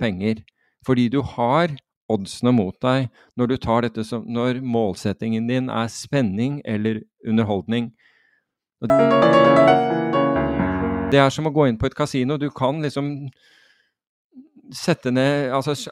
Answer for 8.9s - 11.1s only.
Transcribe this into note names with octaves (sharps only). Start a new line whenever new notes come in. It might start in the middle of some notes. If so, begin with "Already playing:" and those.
Already playing: C#3 E5
A#3
C#5
E3 D5
C#5
C#3 C#5
E5
A#3 F#5
E3
C#3 C#5
D2
F#2
A#3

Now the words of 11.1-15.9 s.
Det er som å gå inn på et kasino. Du kan liksom sette ned altså,